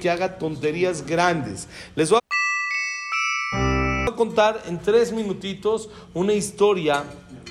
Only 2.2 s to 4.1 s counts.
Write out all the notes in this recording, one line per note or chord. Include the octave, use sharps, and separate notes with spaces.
D6 B6 E7
C#7 E7
E6 D7 E7
C2 G3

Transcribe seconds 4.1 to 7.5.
a contar en tres minutitos una historia